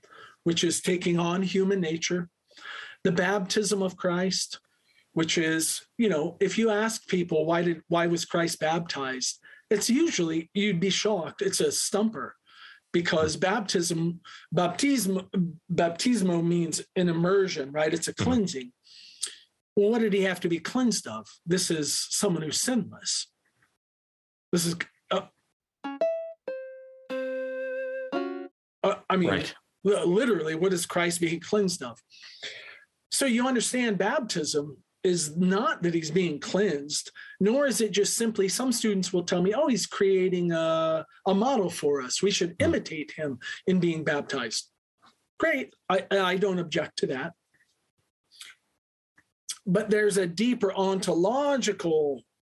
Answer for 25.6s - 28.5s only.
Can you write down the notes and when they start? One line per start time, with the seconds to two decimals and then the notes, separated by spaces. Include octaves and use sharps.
25.84 C#4
26.01 E5
26.48 C5
27.10 C4 C5
28.12 C#4 F4 F#4